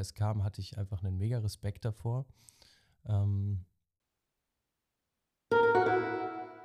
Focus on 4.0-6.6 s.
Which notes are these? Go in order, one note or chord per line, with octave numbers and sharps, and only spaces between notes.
A#4
A#4
F#4
E4